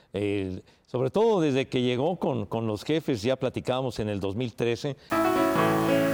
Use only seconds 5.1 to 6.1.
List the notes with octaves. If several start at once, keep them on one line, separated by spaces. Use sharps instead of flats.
A1 E4
F#4
C#4 E4
A2 E3
C#4